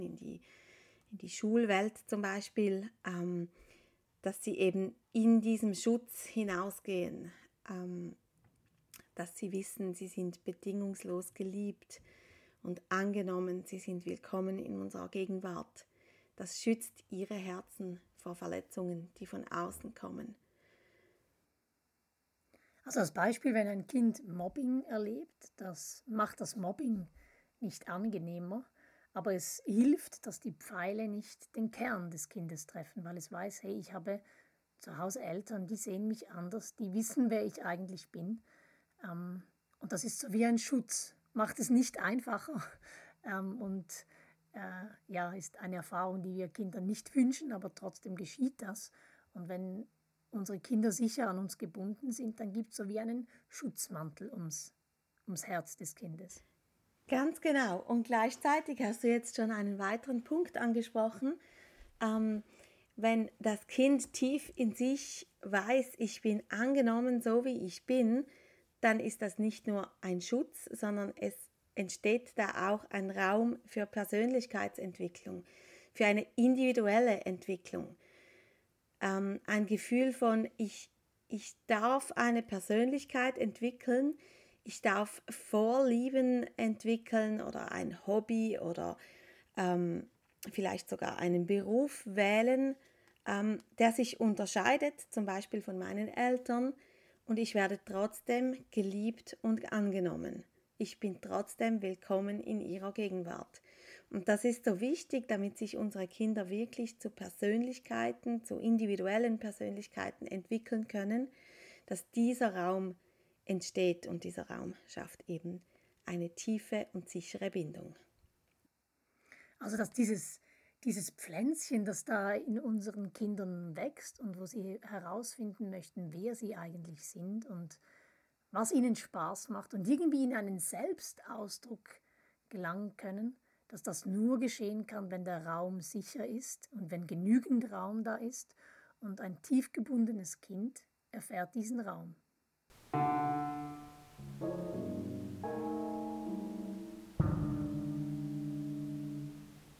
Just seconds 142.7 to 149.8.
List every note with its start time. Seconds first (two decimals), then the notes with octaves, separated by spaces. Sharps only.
142.94 D3
144.19 C#2
144.41 F3 E4 A4 C#5 D#5
144.73 G2 B2 F#3 G#3
145.44 A3 D#4 A#4 G#5
146.26 G3 E4
147.20 D3 D#3 G#3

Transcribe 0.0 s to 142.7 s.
in die, in die Schulwelt zum Beispiel, ähm, dass sie eben in diesem Schutz hinausgehen, ähm, dass sie wissen, sie sind bedingungslos geliebt und angenommen, sie sind willkommen in unserer Gegenwart. Das schützt ihre Herzen vor Verletzungen, die von außen kommen. Also als Beispiel, wenn ein Kind Mobbing erlebt, das macht das Mobbing nicht angenehmer, aber es hilft, dass die Pfeile nicht den Kern des Kindes treffen, weil es weiß, hey, ich habe zu Hause Eltern, die sehen mich anders, die wissen, wer ich eigentlich bin. Ähm, und das ist so wie ein Schutz, macht es nicht einfacher ähm, und äh, ja, ist eine Erfahrung, die wir Kindern nicht wünschen, aber trotzdem geschieht das. Und wenn unsere Kinder sicher an uns gebunden sind, dann gibt es so wie einen Schutzmantel ums, ums Herz des Kindes. Ganz genau. Und gleichzeitig hast du jetzt schon einen weiteren Punkt angesprochen. Ähm, wenn das Kind tief in sich weiß, ich bin angenommen so wie ich bin, dann ist das nicht nur ein Schutz, sondern es entsteht da auch ein Raum für Persönlichkeitsentwicklung, für eine individuelle Entwicklung ähm, ein Gefühl von, ich, ich darf eine Persönlichkeit entwickeln, ich darf Vorlieben entwickeln oder ein Hobby oder ähm, vielleicht sogar einen Beruf wählen, ähm, der sich unterscheidet, zum Beispiel von meinen Eltern, und ich werde trotzdem geliebt und angenommen ich bin trotzdem willkommen in ihrer Gegenwart. Und das ist so wichtig, damit sich unsere Kinder wirklich zu Persönlichkeiten, zu individuellen Persönlichkeiten entwickeln können, dass dieser Raum entsteht und dieser Raum schafft eben eine tiefe und sichere Bindung. Also dass dieses dieses Pflänzchen, das da in unseren Kindern wächst und wo sie herausfinden möchten, wer sie eigentlich sind und was ihnen Spaß macht und irgendwie in einen Selbstausdruck gelangen können, dass das nur geschehen kann, wenn der Raum sicher ist und wenn genügend Raum da ist und ein tief gebundenes Kind erfährt diesen Raum.